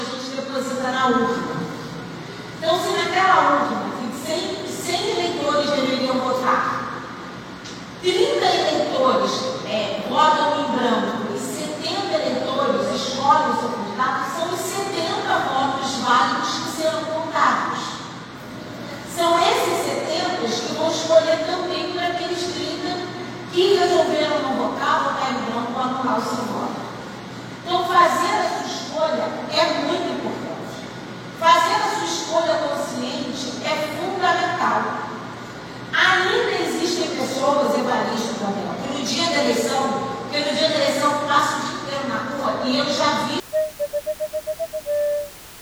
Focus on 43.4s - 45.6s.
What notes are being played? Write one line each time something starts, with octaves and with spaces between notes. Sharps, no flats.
D#5
D5
D5
D#5
D#5
D#5
D#5
E5
D#5
D5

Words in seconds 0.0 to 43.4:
a gente deposita na urna. Então, se naquela urna, 100, 100 eleitores deveriam votar, 30 eleitores é, votam em branco e 70 eleitores escolhem o seu candidato, são os 70 votos válidos que serão contados. São esses 70 que vão escolher também para aqueles 30 que resolveram não votar, votar tá em branco, anular o seu voto. Então, fazer a sua escolha é muito importante. Fazer a sua escolha consciente é fundamental. Ainda pessoas, Evaristo também, que no dia da eleição, que no dia da eleição passam o dia inteiro na rua, e eu já vi